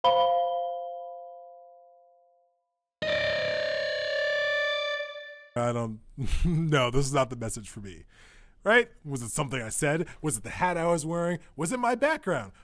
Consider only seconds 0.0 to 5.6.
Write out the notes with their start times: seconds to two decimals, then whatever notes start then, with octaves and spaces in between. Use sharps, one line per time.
0.04 C5 F5 B5 G7
3.03 D5 D#5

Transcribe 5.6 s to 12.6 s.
I don't no, this is not the message for me. Right? Was it something I said? Was it the hat I was wearing? Was it my background?